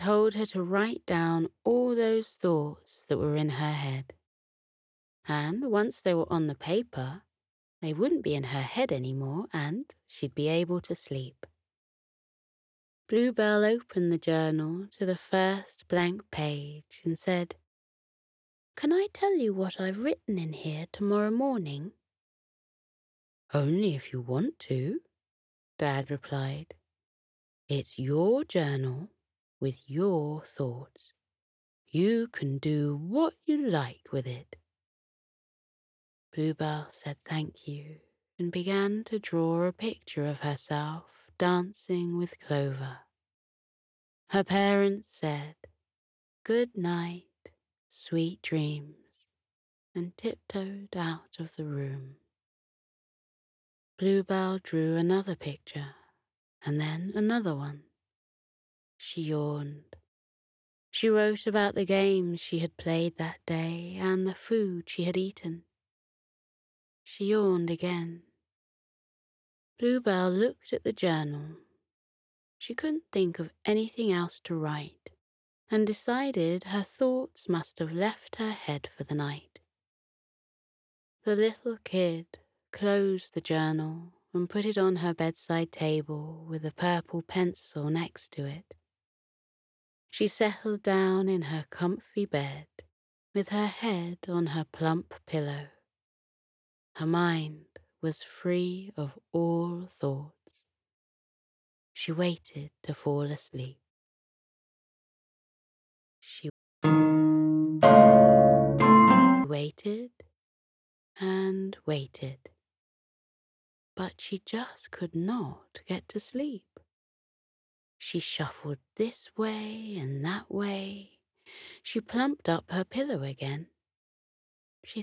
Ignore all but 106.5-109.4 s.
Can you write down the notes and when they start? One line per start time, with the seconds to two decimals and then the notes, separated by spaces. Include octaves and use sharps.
106.84 D#3
107.83 C#2 A2 C#5 D#5 F5 C6
108.80 A2 B3 C6 C7
109.08 F#3 C4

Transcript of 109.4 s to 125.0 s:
waited and waited, but she just could not get to sleep. She shuffled this way and that way. She plumped up her pillow again. She